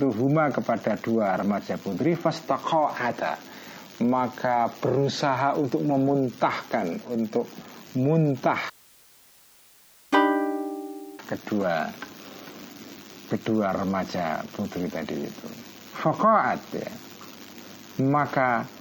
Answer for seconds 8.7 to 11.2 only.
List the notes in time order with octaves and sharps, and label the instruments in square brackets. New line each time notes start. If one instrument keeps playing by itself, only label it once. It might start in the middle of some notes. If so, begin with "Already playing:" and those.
[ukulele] D4 D#4 G4 B5